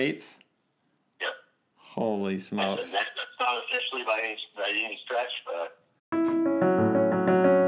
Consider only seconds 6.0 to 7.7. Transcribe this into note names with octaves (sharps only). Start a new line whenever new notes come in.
E4
E4
C#4
F#3
A2
C#4
F#3
F#3
C#4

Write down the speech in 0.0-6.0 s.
eighths? Yep. Holy smokes. that, that's not officially by any, by any stretch, but